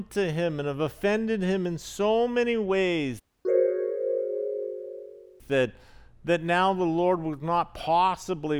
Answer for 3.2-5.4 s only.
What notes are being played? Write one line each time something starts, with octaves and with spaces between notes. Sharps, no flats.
F#4 G#4 A#4 C5 C#5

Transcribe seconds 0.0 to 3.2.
to Him and have offended Him in so many ways